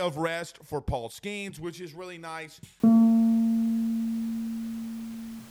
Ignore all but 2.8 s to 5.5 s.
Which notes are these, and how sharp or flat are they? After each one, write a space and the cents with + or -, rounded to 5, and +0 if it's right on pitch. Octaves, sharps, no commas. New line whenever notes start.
A#3 -45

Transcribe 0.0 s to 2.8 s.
of rest for Paul Skenes, which is really nice.